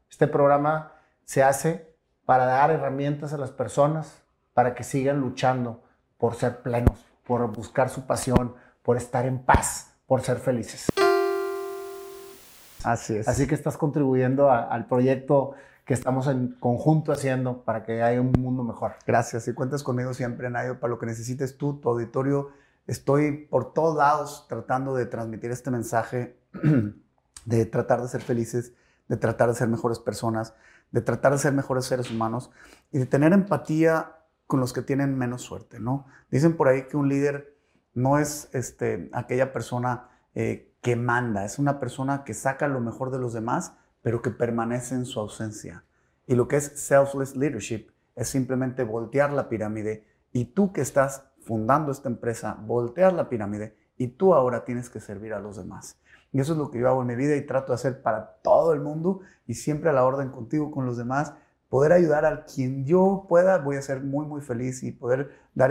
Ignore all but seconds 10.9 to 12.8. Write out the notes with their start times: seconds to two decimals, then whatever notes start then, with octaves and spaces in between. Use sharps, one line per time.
10.97 F4 G4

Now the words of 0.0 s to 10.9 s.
Este programa se hace para dar herramientas a las personas para que sigan luchando por ser plenos, por buscar su pasión, por estar en paz, por ser felices.